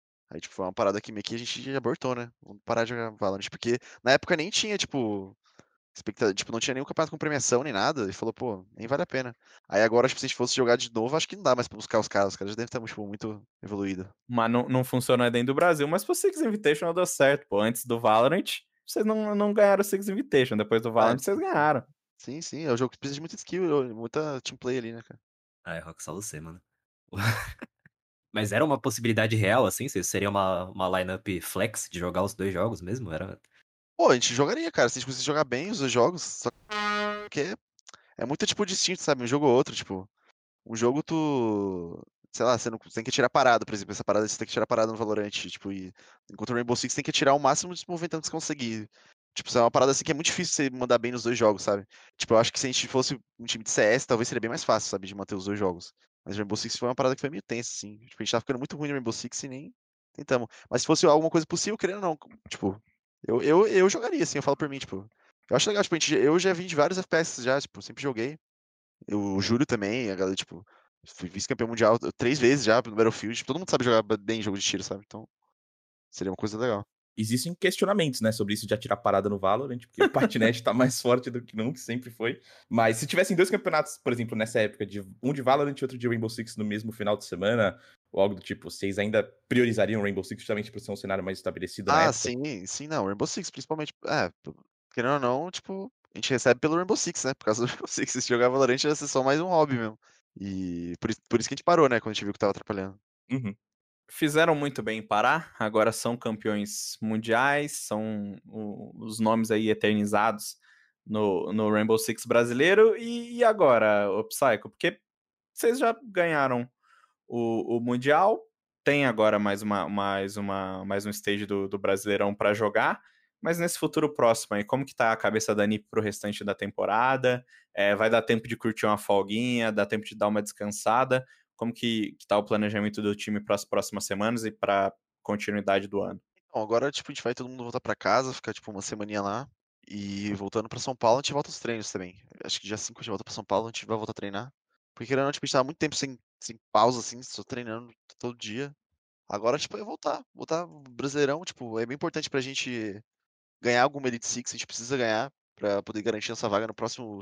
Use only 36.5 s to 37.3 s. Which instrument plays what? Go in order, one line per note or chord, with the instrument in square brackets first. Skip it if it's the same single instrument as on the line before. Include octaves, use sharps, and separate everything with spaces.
[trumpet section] G#3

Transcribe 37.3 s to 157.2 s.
que é, é muito, tipo, distinto, sabe? Um jogo ou outro, tipo, um jogo tu, sei lá, você não você tem que tirar parado, por exemplo, essa parada você tem que tirar parado no Valorant, tipo, e enquanto o Rainbow Six tem que tirar o máximo de movimentando que você conseguir. Tipo, é uma parada assim que é muito difícil você mandar bem nos dois jogos, sabe? Tipo, eu acho que se a gente fosse um time de CS, talvez seria bem mais fácil, sabe, de manter os dois jogos. Mas Rainbow Six foi uma parada que foi meio tensa, assim. Tipo, a gente tava ficando muito ruim no Rainbow Six e nem tentamos. Mas se fosse alguma coisa possível, querendo ou não, tipo, eu, eu, eu jogaria, assim, eu falo por mim, tipo. Eu acho legal, tipo, gente, eu já vim de vários FPS já, tipo, sempre joguei. Eu, o Júlio também, a galera, tipo, fui vice-campeão mundial três vezes já no Battlefield. Tipo, todo mundo sabe jogar bem jogo de tiro, sabe? Então, seria uma coisa legal. Existem questionamentos, né, sobre isso de atirar parada no Valorant, porque o patinete tá mais forte do que nunca, sempre foi. Mas se tivessem dois campeonatos, por exemplo, nessa época, de um de Valorant e outro de Rainbow Six no mesmo final de semana, ou algo do tipo, vocês ainda priorizariam Rainbow Six justamente por ser um cenário mais estabelecido Ah, sim, sim, não. Rainbow Six, principalmente. É, querendo ou não, tipo, a gente recebe pelo Rainbow Six, né? Por causa do Rainbow Six. Se jogar Valorant ia ser só mais um hobby mesmo. E por, isso- por isso que a gente parou, né? Quando a gente viu que tava atrapalhando. Uhum. Fizeram muito bem em parar, agora são campeões mundiais, são os nomes aí eternizados no, no Rainbow Six brasileiro. E, e agora, o Psycho? Porque vocês já ganharam o, o Mundial, tem agora mais uma mais uma mais um stage do, do Brasileirão para jogar, mas nesse futuro próximo aí, como que tá a cabeça da NiP pro restante da temporada? É, vai dar tempo de curtir uma folguinha, dá tempo de dar uma descansada? Como que, que tá o planejamento do time para as próximas semanas e para continuidade do ano? Então, agora, tipo, a gente vai todo mundo voltar pra casa, ficar, tipo, uma semaninha lá. E voltando pra São Paulo, a gente volta aos treinos também. Acho que dia 5 a gente volta pra São Paulo, a gente vai voltar a treinar. Porque, ou não, tipo, a gente tava muito tempo sem, sem pausa, assim, só treinando todo dia. Agora, tipo, é voltar. Voltar brasileirão, tipo, é bem importante pra gente ganhar alguma Elite Six, a gente precisa ganhar pra poder garantir nossa vaga no próximo